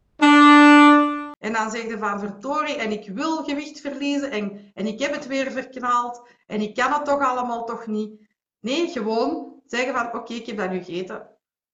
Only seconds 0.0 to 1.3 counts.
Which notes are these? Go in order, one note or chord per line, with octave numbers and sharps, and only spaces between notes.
D4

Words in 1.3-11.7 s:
En dan zeg je van verdorie, en ik wil gewicht verliezen en, en ik heb het weer verknaald en ik kan het toch allemaal toch niet. Nee, gewoon zeggen van oké, ik heb dat nu gegeten.